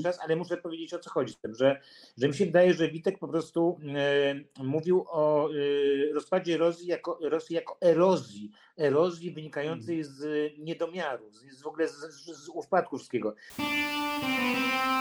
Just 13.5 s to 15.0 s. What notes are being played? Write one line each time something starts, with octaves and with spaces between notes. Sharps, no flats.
D4
C4
B3
C4